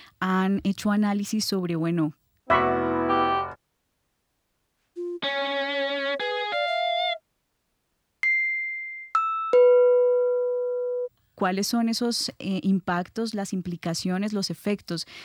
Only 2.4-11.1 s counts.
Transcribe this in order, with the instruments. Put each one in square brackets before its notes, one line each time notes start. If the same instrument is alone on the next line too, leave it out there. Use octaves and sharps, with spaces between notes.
[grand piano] F1 F#4 D6 [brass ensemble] B3 E4 [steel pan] E5 B5 C#6
[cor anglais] G4
[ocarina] F4
[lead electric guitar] C#4 [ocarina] C#5
[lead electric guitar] G#4 [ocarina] B4
[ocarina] D5 [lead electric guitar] F5
[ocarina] E5
[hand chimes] C7
E6
B4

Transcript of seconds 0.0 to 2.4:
han hecho análisis sobre, bueno,